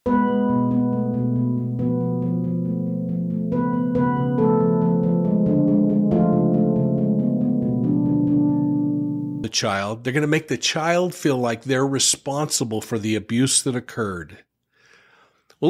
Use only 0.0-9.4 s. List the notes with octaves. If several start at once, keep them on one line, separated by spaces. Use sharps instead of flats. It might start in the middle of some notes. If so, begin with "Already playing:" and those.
G#3 B3 B4
G#3
B2
B3
A3
B2
B2
B2
F3 B3 B4
F3
F3
F3
A3
A3
F3
A3
C#3 B3 B4
B3
C#3 B3 B4
C#3
F3 A3 A4
F3
F3
F3
G#3
D3
G#3
G#3
F3 A3 F4
C#3
A3
C#3
G#3
B3
B3
B2
F3 D4
D3
D3 D4
D3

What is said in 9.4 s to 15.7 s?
a child, they're going to make the child feel like they're responsible for the abuse that occurred. Well,